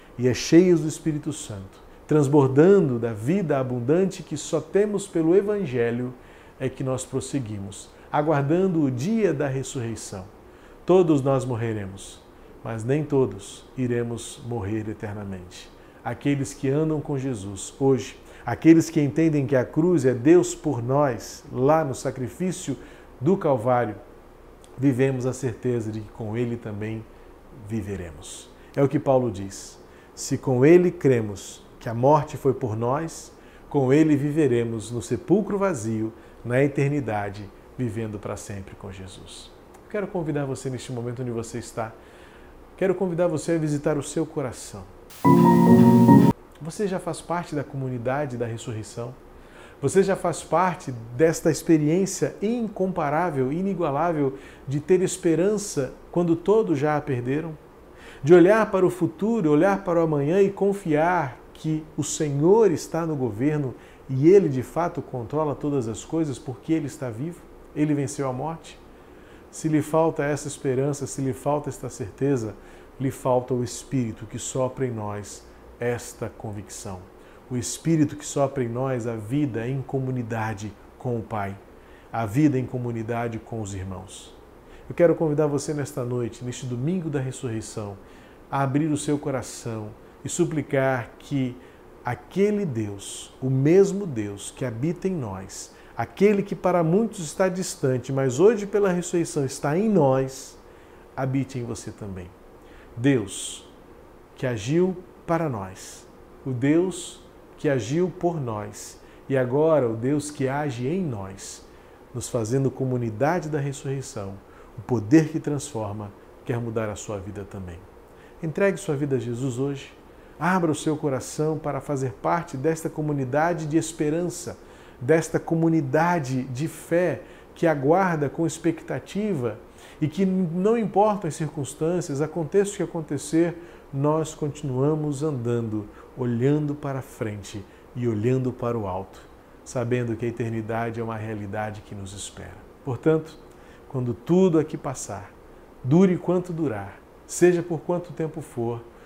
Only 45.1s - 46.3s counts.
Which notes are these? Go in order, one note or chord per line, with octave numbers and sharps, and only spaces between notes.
C#3 F3 A#3 B5
A#5
B2 F#3 A#3 A#5
C#3 F3 G#3 A#5